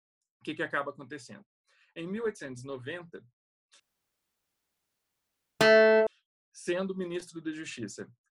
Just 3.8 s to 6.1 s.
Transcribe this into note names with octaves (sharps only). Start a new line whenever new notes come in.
A3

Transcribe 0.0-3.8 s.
O que, que acaba acontecendo? Em 1890,